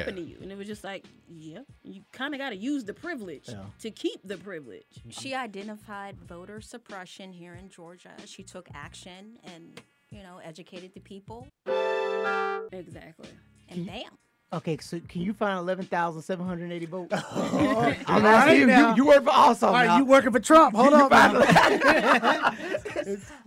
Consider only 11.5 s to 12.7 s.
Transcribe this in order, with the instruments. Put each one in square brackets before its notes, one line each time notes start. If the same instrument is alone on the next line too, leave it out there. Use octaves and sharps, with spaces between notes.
[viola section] G3 E5 A5 [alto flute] A4 [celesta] C5
[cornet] G4 [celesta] F6 G#6